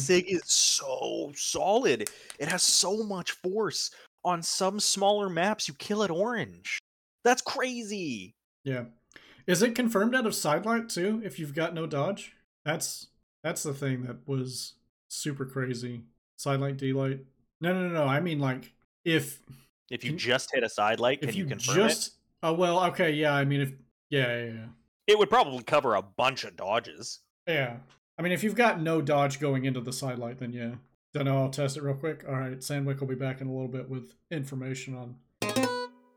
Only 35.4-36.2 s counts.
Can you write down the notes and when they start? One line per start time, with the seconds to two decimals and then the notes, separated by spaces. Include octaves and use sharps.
35.42 G#3
35.49 G#4
35.56 C4
35.63 B4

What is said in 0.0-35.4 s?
Sig is so solid. It has so much force. On some smaller maps, you kill it orange. That's crazy. Yeah. Is it confirmed out of sidelight too if you've got no dodge? That's that's the thing that was super crazy. Sidelight, D-light. No, no, no, no. I mean like if If you Can- just hit a sidelight can if you, you, confirm it? just Oh well, okay, yeah, I mean if yeah, yeah, yeah. It would probably cover a bunch of dodges. Yeah. I mean if you've got no dodge going into the sidelight, then yeah. Don't know, I'll test it real quick. Alright, Sandwick will be back in a little bit with information on